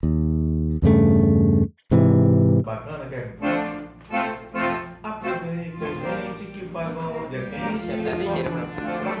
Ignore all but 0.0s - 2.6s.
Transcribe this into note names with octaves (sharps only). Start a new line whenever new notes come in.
D#2
E2 G2 C#3 A3
G#2 C3 E3